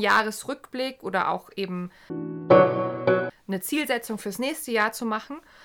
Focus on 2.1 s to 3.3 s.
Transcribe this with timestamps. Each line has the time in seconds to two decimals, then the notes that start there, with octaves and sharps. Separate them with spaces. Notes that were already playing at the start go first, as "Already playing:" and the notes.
Already playing: E3 D4 F#4
2.50 B2 D3 F#3 B3 E4
3.07 F#3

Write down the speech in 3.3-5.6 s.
eine Zielsetzung fürs nächste Jahr zu machen.